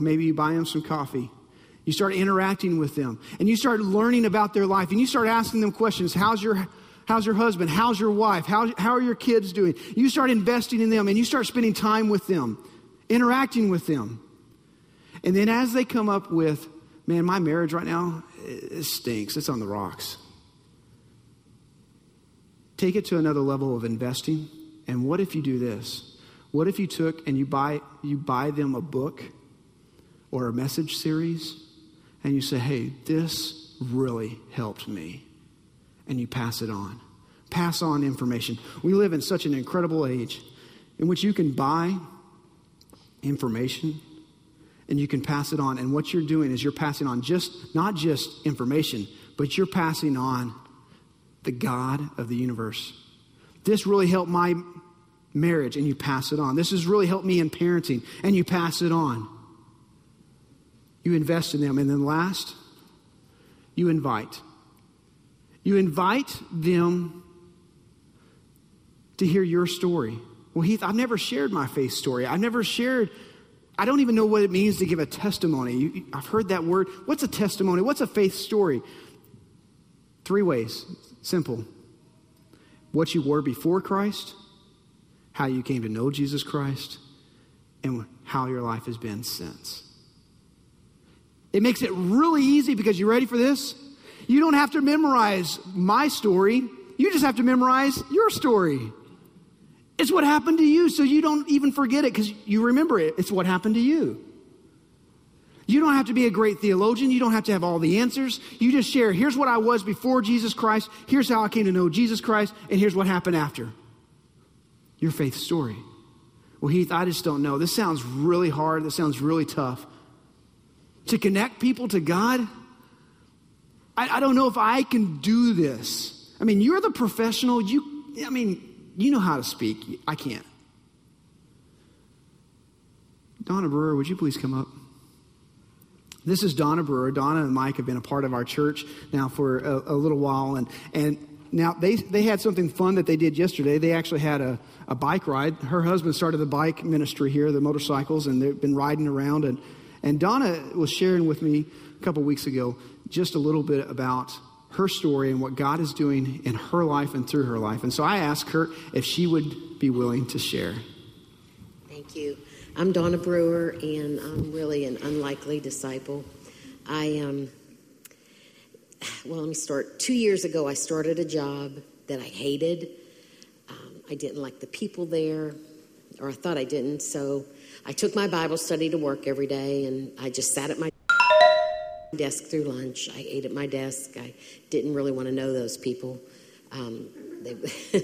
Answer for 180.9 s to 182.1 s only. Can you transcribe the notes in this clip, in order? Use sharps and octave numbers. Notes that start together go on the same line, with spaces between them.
F6
B5
D#5
F5